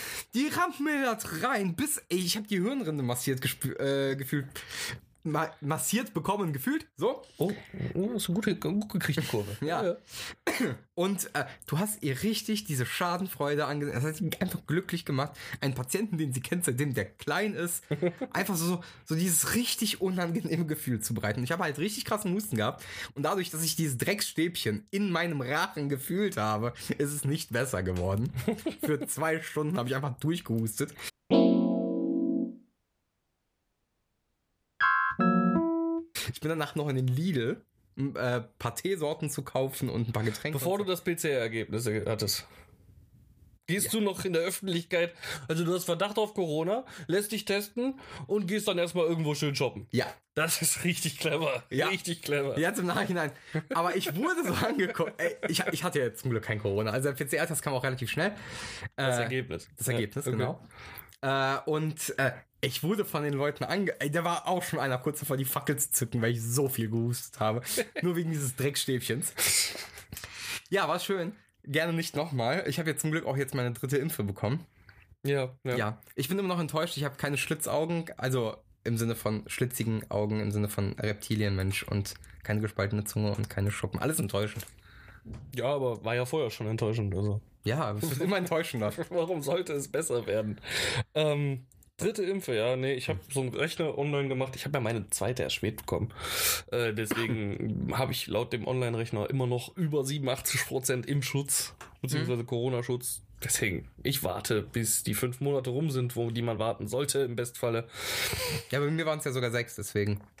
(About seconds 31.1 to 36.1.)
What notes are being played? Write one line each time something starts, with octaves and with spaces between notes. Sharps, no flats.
F#3 A#3 C4 C#4 E4
C6 C#6 E6 F6 G6 G#6
F3 F#3 A#3 E6 G#6
E4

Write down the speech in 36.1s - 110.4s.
Ich bin danach noch in den Lidl, äh, paar Teesorten zu kaufen und ein paar Getränke. Bevor du das PCR-Ergebnis hattest. Gehst du noch in der Öffentlichkeit, also du hast Verdacht auf Corona, lässt dich testen und gehst dann erstmal irgendwo schön shoppen. ja, Das ist richtig clever. Ja. Richtig clever. Jetzt im Nachhinein. Aber ich wurde so angeguckt. Ey, ich, ich hatte ja zum Glück kein Corona. Also der PCR-Test kam auch relativ schnell. Das Äh, Ergebnis. Das Ergebnis, Ja, okay. genau. Äh, und äh, ich wurde von den Leuten ange... Ey, da war auch schon einer kurz davor, die Fackel zu zücken, weil ich so viel gehustet habe. Nur wegen dieses Dreckstäbchens. Ja, war schön. Gerne nicht nochmal. Ich habe jetzt zum Glück auch jetzt meine dritte Impfe bekommen. Ja, ja. Ja, ich bin immer noch enttäuscht. Ich habe keine Schlitzaugen, also im Sinne von schlitzigen Augen, im Sinne von Reptilienmensch und keine gespaltene Zunge und keine Schuppen. Alles enttäuschend. Ja, aber war ja vorher schon enttäuschend. Also. Ja, es wird immer enttäuschender. Warum sollte es besser werden? Ähm, dritte Impfe, ja. Nee, ich habe so einen Rechner online gemacht. Ich habe ja meine zweite erst spät bekommen. Äh, deswegen habe ich laut dem Online-Rechner immer noch über 87% Impfschutz, beziehungsweise Corona-Schutz. Deswegen, ich warte, bis die fünf Monate rum sind, wo die man warten sollte, im Bestfalle. Ja, bei mir waren es ja sogar sechs, deswegen.